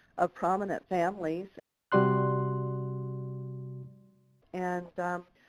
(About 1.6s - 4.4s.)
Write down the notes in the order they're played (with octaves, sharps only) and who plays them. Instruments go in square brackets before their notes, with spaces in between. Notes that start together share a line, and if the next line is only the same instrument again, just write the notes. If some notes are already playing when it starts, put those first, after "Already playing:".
[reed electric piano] C3 G3 F#4 D5 C6 F#6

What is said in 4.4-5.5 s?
And um,